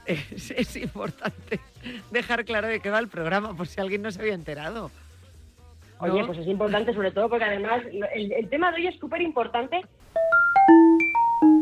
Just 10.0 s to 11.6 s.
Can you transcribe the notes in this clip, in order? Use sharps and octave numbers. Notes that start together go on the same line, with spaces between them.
E5
F6
G5
E4
D7
A#5
D#4